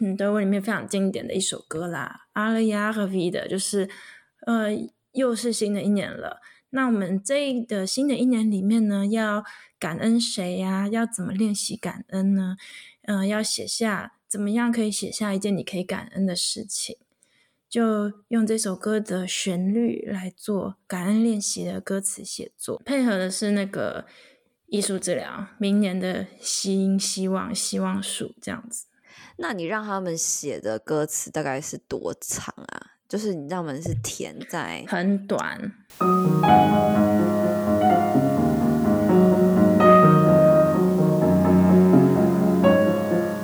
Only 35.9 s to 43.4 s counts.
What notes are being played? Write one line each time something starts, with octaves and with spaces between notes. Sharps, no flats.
F#3 D#6
D#3
G#5
G#2 F#5
G#2
G#2
F3
F3
G#2
F#5
F3 F5
C#3
D#2
D#2
G#2
F#3
F#3
G#2
F#3 D#5
D#3
F2
F2
F#3
D#3
F#2
F#2
F#3
C#3
C#2
C#2
G#2 C#5
F3
F3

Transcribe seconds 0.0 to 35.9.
德文里面非常经典的一首歌啦。Alle Jahre wieder，就是 呃，又是新的一年了。那我们这个新的一年里面呢，要感恩谁呀？要怎么练习感恩呢？嗯、呃，要写下怎么样可以写下一件你可以感恩的事情。就用这首歌的旋律来做感恩练习的歌词写作，配合的是那个艺术治疗，明年的新希望希望树这样子。那你让他们写的歌词大概是多长啊？就是你让他们是填在很短，